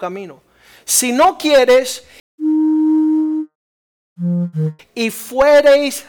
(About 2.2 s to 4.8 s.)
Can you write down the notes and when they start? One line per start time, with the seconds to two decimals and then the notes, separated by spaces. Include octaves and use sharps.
2.40 D#4
4.18 F3
4.54 D#3